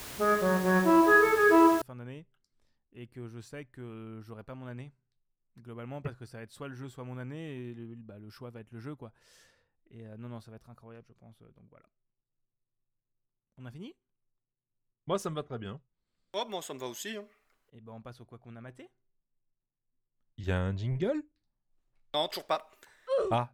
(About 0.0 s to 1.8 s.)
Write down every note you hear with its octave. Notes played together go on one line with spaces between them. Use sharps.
G#3
F#3
F#3
E4
G#4
A4
G#4
E4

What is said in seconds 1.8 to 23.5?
fin d'année et que je sais que j'aurai pas mon année globalement parce que ça va être soit le jeu soit mon année et le, bah, le choix va être le jeu quoi. Et euh, non non, ça va être incroyable je pense euh, donc voilà. On a fini? Moi, ça me va très bien. Oh, moi, ça me va aussi. hein. Et ben on passe au quoi qu'on a maté? Il y a un jingle? Non, toujours pas. Ah,